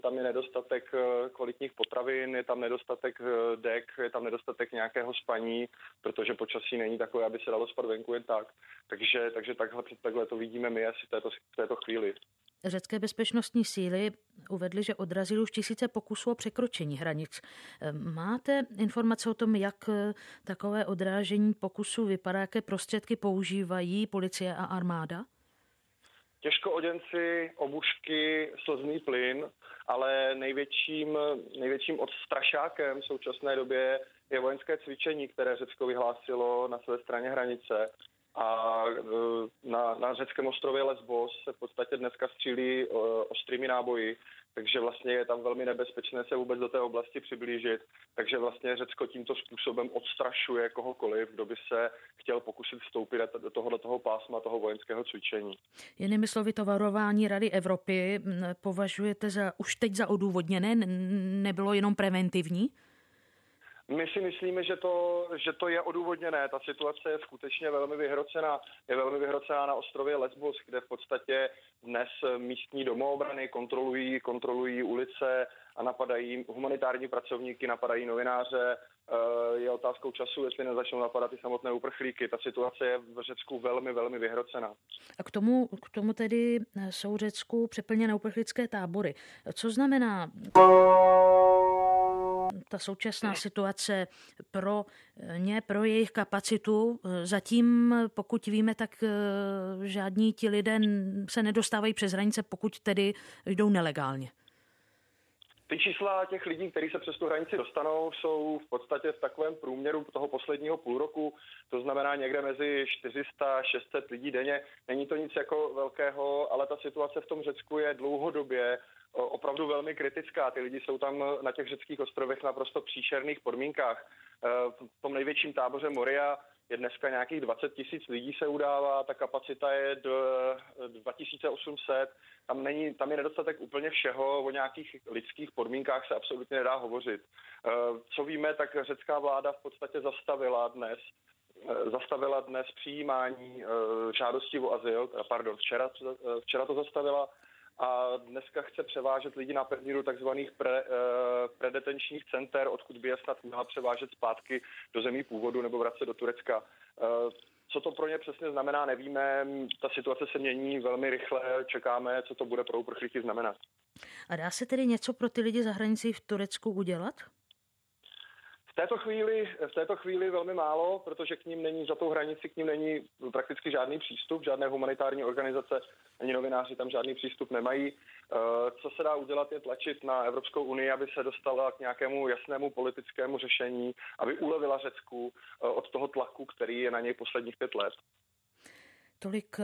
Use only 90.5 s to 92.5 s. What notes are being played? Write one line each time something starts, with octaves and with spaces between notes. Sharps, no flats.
F#3 C#5